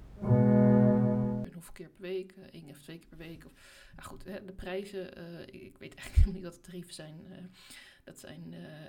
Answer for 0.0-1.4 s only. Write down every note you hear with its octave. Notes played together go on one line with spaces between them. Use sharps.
B2 G#3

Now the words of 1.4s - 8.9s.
En hoeveel keer per week? één of twee keer per week? Of, nou goed, hè, de prijzen, ik weet eigenlijk niet wat de tarieven zijn. dat zijn